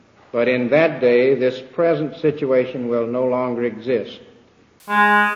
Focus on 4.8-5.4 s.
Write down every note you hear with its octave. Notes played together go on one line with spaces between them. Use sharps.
G#3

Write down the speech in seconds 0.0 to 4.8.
But in that day, this present situation will no longer exist.